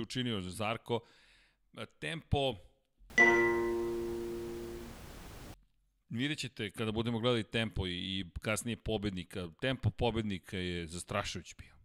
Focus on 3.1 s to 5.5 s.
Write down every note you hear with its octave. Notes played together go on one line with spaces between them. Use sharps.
A#3 F4 A#4 B6